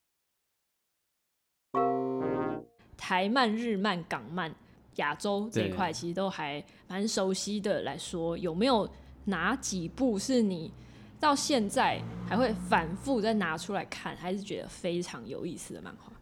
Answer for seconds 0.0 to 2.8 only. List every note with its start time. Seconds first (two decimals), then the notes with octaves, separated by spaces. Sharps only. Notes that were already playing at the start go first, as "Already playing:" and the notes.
1.75 C3 A#4 F5 C#6
2.21 A#1 D#3